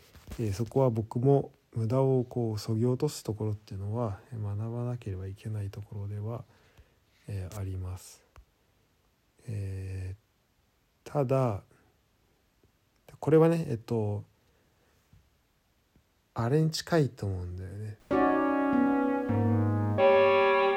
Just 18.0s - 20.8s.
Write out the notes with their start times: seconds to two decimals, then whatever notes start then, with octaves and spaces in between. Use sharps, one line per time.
18.11 C#4 D#4 F#4 D5
18.73 B3
19.29 G#2 A#3
19.98 G3 C#5